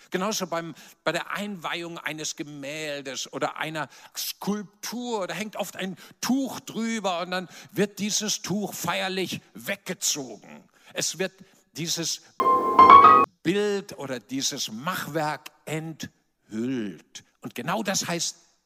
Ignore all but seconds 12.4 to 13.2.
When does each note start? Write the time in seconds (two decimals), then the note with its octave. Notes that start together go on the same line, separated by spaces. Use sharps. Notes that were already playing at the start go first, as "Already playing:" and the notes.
Already playing: C6
12.79 C6
12.90 C#6
13.04 D#6